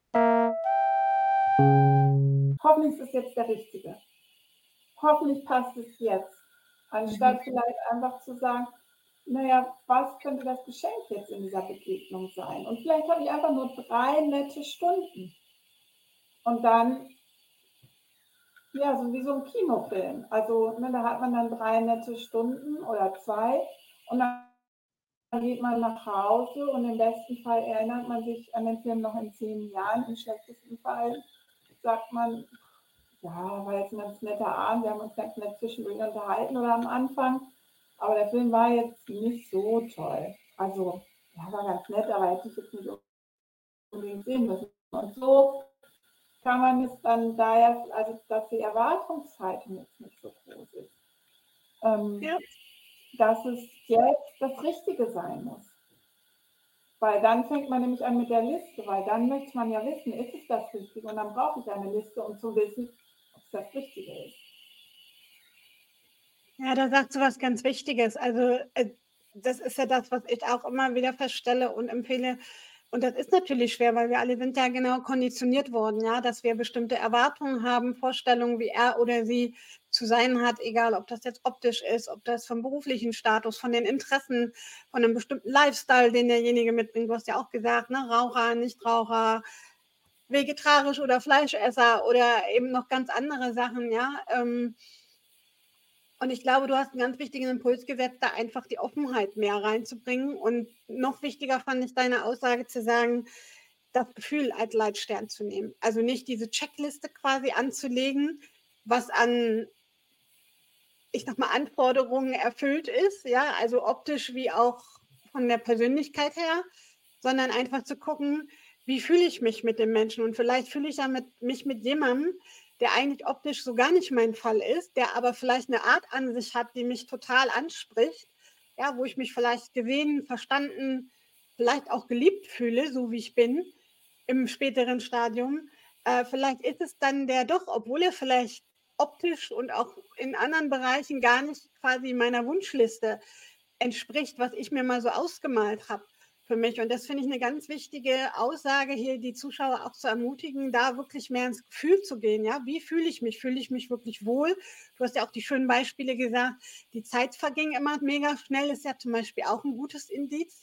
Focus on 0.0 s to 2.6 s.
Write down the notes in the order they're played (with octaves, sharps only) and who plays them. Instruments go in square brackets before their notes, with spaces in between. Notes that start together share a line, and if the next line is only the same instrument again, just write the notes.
[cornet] A#3 [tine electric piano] E5
[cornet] G5
[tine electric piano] C#3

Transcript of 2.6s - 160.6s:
Hoffentlich ist es jetzt der richtige. Hoffentlich passt es jetzt. Anstatt mhm. vielleicht einfach zu sagen, naja, was könnte das Geschenk jetzt in dieser Begegnung sein? Und vielleicht habe ich einfach nur drei nette Stunden. Und dann, ja, so wie so ein Kinofilm. Also ne, da hat man dann drei nette Stunden oder zwei. Und dann dann geht man nach Hause und im besten Fall erinnert man sich an den Film noch in zehn Jahren. Im schlechtesten Fall sagt man, ja, war jetzt ein ganz netter Abend, wir haben uns ganz nett zwischendurch unterhalten oder am Anfang. Aber der Film war jetzt nicht so toll. Also, ja, war ganz nett, aber hätte ich jetzt nicht unbedingt sehen müssen. Und so kann man es dann daher, also dass die Erwartungshaltung jetzt nicht so groß ist. Ähm, ja dass es jetzt das Richtige sein muss. Weil dann fängt man nämlich an mit der Liste, weil dann möchte man ja wissen, ist es das Richtige? Und dann brauche ich eine Liste, um zu wissen, ob es das Richtige ist. Ja, da sagst du was ganz Wichtiges. Also äh, das ist ja das, was ich auch immer wieder feststelle und empfehle. Und das ist natürlich schwer, weil wir alle sind ja genau konditioniert worden, ja, dass wir bestimmte Erwartungen haben, Vorstellungen, wie er oder sie zu sein hat, egal ob das jetzt optisch ist, ob das vom beruflichen Status, von den Interessen, von einem bestimmten Lifestyle, den derjenige mitbringt. Du hast ja auch gesagt, ne, Raucher, Nichtraucher, vegetarisch oder Fleischesser oder eben noch ganz andere Sachen, ja. Ähm, und ich glaube, du hast einen ganz wichtigen Impuls gesetzt, da einfach die Offenheit mehr reinzubringen. Und noch wichtiger fand ich deine Aussage zu sagen, das Gefühl als Leitstern zu nehmen. Also nicht diese Checkliste quasi anzulegen, was an, ich sag mal, Anforderungen erfüllt ist, ja, also optisch wie auch von der Persönlichkeit her, sondern einfach zu gucken, wie fühle ich mich mit dem Menschen? Und vielleicht fühle ich ja mit, mich mit jemandem, der eigentlich optisch so gar nicht mein Fall ist, der aber vielleicht eine Art an sich hat, die mich total anspricht, ja, wo ich mich vielleicht gesehen, verstanden, vielleicht auch geliebt fühle, so wie ich bin im späteren Stadium. Äh, vielleicht ist es dann der doch, obwohl er vielleicht optisch und auch in anderen Bereichen gar nicht quasi meiner Wunschliste entspricht, was ich mir mal so ausgemalt habe für mich. Und das finde ich eine ganz wichtige Aussage hier, die Zuschauer auch zu ermutigen, da wirklich mehr ins Gefühl zu gehen. Ja, wie fühle ich mich? Fühle ich mich wirklich wohl? Du hast ja auch die schönen Beispiele gesagt. Die Zeit verging immer mega schnell, ist ja zum Beispiel auch ein gutes Indiz.